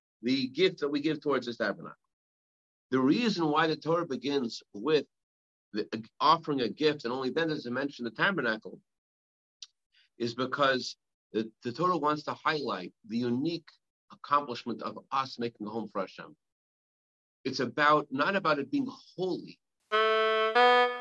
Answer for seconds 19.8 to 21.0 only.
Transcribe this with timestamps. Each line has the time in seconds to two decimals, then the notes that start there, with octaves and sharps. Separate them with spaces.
19.93 A3
20.56 B3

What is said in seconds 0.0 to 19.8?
the gift that we give towards this tabernacle. The reason why the Torah begins with the, offering a gift and only then does it mention the tabernacle is because the, the Torah wants to highlight the unique accomplishment of us making a home for Hashem. It's about not about it being holy,